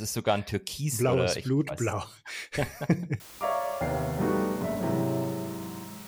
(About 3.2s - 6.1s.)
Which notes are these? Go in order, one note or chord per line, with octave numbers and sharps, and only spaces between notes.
C#5 D5 E5 F5 A#5 D6
D#2 C3 B3 F5 C7
G3 A3 B3 D#4 F#4 G4
F#1 G2 E5
G#2 C3 E3 F#3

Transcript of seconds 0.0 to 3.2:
ist sogar ein Türkis Blaues oder Blut, blau.